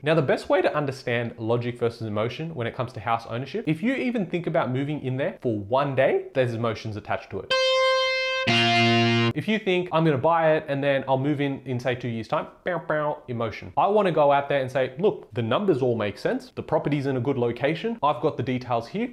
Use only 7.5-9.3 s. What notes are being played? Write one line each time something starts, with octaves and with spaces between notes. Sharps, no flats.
C5
A#2 F4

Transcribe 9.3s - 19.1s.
If you think I'm gonna buy it and then I'll move in in say two years' time, bow, bow, emotion. I wanna go out there and say, look, the numbers all make sense. The property's in a good location. I've got the details here.